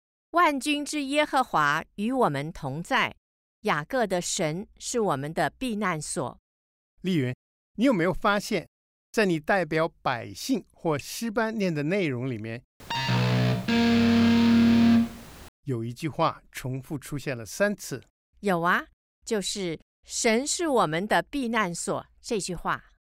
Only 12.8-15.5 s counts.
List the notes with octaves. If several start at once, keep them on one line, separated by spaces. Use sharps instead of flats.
C3 A#5
B1
G2 A#3